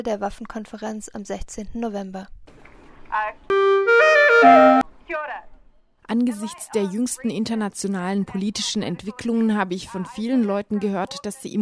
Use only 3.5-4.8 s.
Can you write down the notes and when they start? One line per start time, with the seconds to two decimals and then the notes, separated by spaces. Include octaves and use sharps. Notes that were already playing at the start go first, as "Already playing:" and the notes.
Already playing: G4
3.87 A#4
4.01 D#5
4.15 D5
4.29 A#4
4.43 C4 F5
4.56 D#5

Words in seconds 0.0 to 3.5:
der Waffenkonferenz am 16. November.